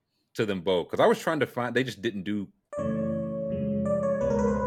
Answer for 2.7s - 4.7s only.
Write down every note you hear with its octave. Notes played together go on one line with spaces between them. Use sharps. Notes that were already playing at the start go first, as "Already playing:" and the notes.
D5
F#2 C#3 E3 A3 C#5
F#2 C#3 F3 G#3
D5
C#5
C#2 B2 G#3 B3 B4
A#4
B4
C5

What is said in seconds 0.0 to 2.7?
to them both because I was trying to find they just didn't do